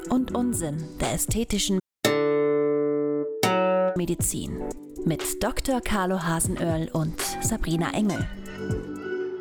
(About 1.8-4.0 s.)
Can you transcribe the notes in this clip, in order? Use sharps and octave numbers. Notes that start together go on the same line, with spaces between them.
D3
F#3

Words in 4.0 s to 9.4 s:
Medizin. Mit Dr. Carlo Hasenöhrl und Sabrina Engel.